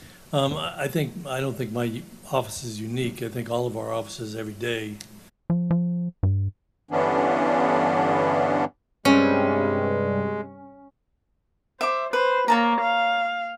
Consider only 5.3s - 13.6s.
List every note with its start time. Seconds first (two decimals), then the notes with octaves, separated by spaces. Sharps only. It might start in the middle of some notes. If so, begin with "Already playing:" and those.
5.50 F3
5.71 F3
6.23 G2
6.91 G2 D3 E3 B3 C#4 D4
9.05 G2 C3 G3 G#3 C#4
11.81 C5 E5 D6
12.13 B4 C5
12.48 A#3 C#5 A5 A#5
12.81 F5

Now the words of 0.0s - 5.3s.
Um, I I think, I don't think my office is unique. I think all of our offices every day